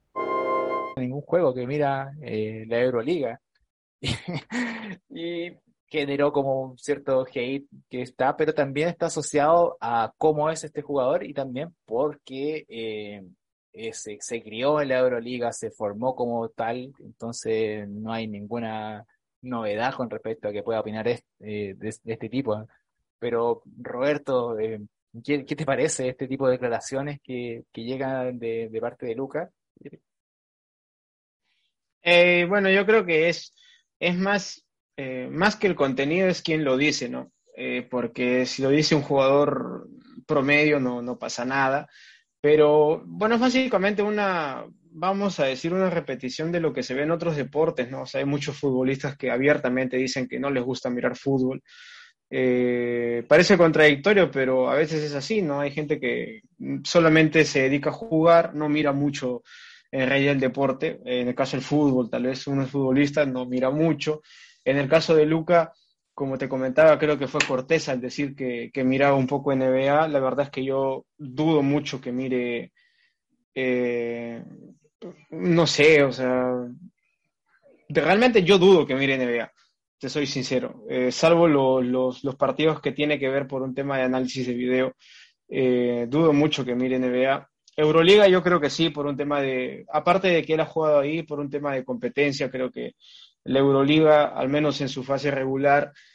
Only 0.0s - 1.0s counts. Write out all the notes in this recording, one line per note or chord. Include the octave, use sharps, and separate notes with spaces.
C2 G#2 C3 F4 C6